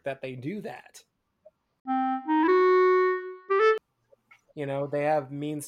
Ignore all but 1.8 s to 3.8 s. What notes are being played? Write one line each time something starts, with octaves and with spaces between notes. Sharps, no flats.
C4
D#4
E4
F#4
G4
A4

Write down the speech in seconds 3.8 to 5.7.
You know, they have means